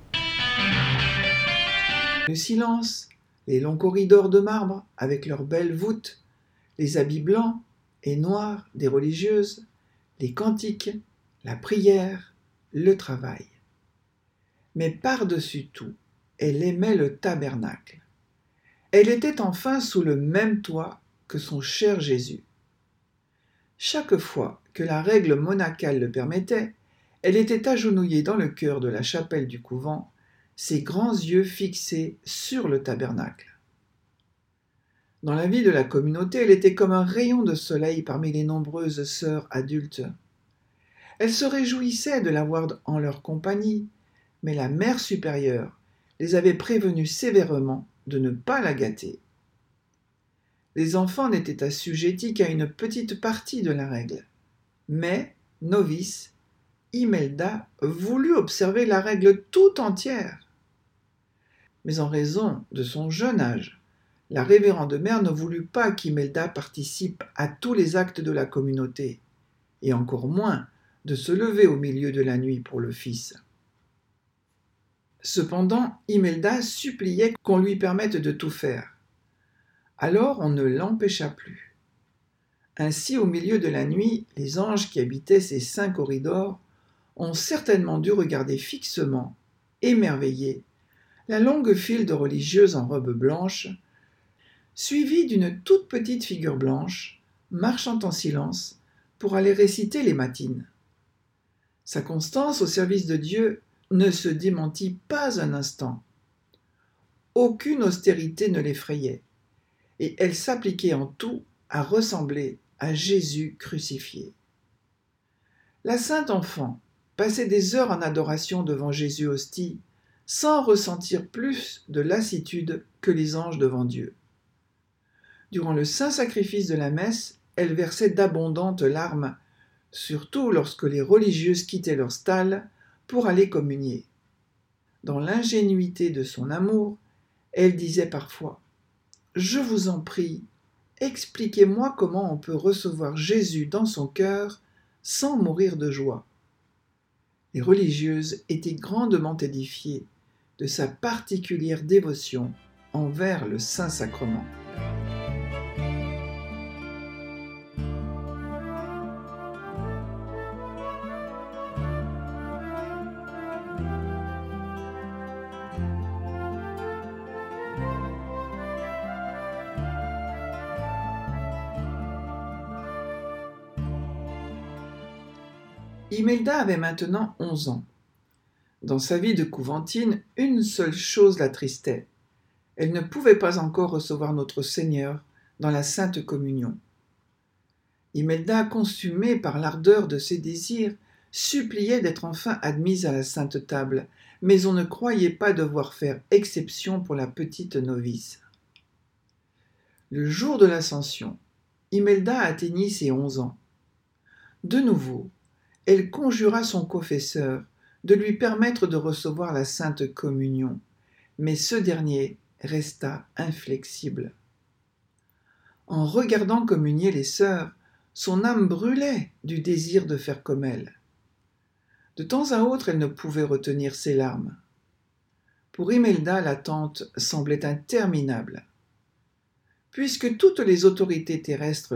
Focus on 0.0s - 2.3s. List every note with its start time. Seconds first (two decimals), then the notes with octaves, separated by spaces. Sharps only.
0.14 E4
0.39 B3
0.59 G3
0.72 C2
0.99 G3
1.24 D5
1.48 F4
1.68 G4
1.90 D4